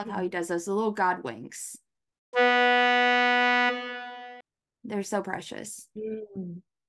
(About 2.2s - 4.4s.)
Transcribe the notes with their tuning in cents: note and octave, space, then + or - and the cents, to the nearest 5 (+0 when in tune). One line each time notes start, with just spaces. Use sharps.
B3 -10